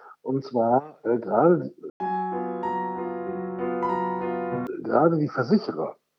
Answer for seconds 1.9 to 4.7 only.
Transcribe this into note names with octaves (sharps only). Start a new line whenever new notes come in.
F#3 G#5
B3 F4
F#3 A#5
B3 F4
F#3
B3 F4
B5
F#3 A#5
B3 F4
B2